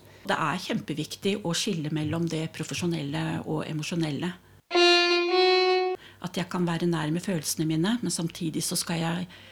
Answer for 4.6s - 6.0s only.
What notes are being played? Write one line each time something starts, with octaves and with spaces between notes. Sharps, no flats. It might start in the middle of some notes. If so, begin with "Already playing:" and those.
F4
F#4